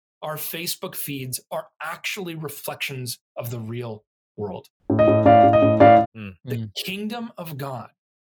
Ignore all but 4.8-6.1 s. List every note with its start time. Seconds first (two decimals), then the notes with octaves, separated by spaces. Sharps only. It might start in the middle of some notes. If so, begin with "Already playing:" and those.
4.90 A2
4.99 D#5
5.08 A2
5.26 A2 D5 F5
5.43 A2
5.53 D#5
5.62 A2
5.80 A2 D5 F5